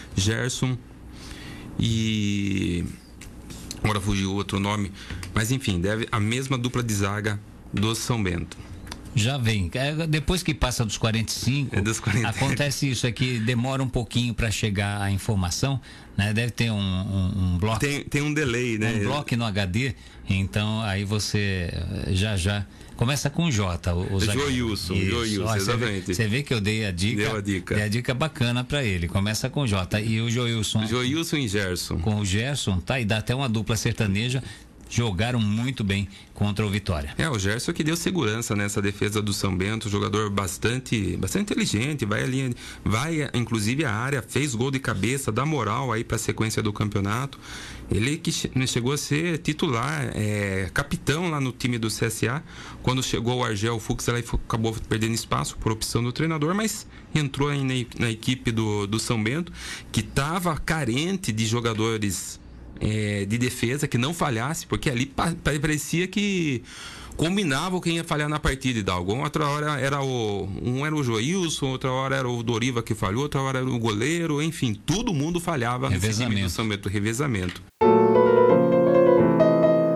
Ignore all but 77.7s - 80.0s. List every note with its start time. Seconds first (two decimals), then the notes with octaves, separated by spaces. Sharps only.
77.81 A#2 F#3 A3 A4
78.15 B4
78.26 A#4
78.36 B4
78.49 C#3 F3 A#3 C5
78.72 C5
78.87 C#5
78.94 C5
79.06 B4
79.17 C3 E3 A3 C5
79.40 D#5
79.63 D#5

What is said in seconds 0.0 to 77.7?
Gerson e agora fugiu outro nome, mas enfim, deve a mesma dupla de zaga do São Bento. Já vem. É, depois que passa dos 45, é dos 40. acontece isso, é que demora um pouquinho para chegar a informação, né? Deve ter um, um, um bloco. Tem, tem um delay, né? Um bloco no HD, então aí você já já Começa com J. O, o Joilson, Joilson, exatamente. Você vê, vê, que eu dei a dica. Deu a dica. Dei a dica bacana para ele. Começa com J. E o Joilson. Joilson e Gerson. Com o Gerson, tá? E dá até uma dupla sertaneja jogaram muito bem contra o Vitória. É, o Gerson que deu segurança nessa defesa do São Bento, jogador bastante, bastante inteligente, vai ali, vai inclusive a área, fez gol de cabeça, dá moral aí para a sequência do campeonato. Ele que chegou a ser titular, é, capitão lá no time do CSA, quando chegou o Argel Fux, ela acabou perdendo espaço por opção do treinador, mas entrou aí na, na equipe do, do São Bento, que estava carente de jogadores é, de defesa que não falhasse, porque ali parecia que combinava quem ia falhar na partida e Dalgo. Outra hora era o. Um era o Joilson, outra hora era o Doriva que falhou, outra hora era o goleiro, enfim, todo mundo falhava revezamento. time do revezamento.